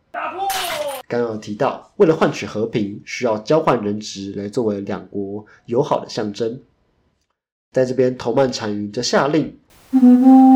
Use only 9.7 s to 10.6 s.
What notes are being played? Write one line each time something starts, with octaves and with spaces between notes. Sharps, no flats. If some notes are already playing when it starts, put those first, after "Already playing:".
C4
B3
C4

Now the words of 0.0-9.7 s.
打破！刚刚有提到，为了换取和平，需要交换人质来作为两国友好的象征。在这边，头曼单于就下令